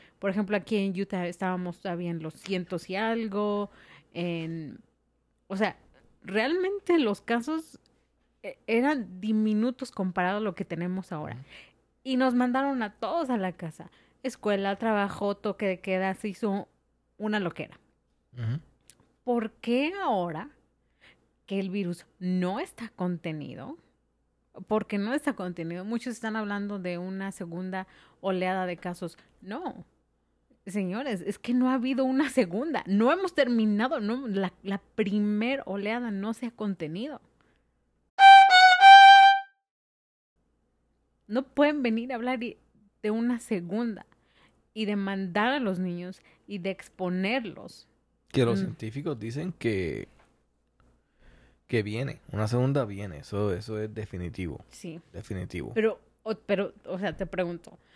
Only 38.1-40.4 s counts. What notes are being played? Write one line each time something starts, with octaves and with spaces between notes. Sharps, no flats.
G5
F#5
G5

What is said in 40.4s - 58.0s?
No pueden venir a hablar de una segunda y de mandar a los niños y de exponerlos. Que los Mm. científicos dicen que que viene, una segunda viene, eso eso es definitivo, Sí. definitivo. Pero, o, pero, o sea, te pregunto,